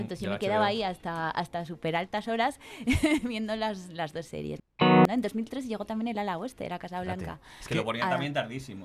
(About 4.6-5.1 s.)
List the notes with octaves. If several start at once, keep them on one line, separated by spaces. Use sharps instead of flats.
D#3 F#3 B3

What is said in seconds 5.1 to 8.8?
¿no? En 2003 llegó también el ala oeste, era Casa Blanca. Es que lo ponían Ah, también tardísimo.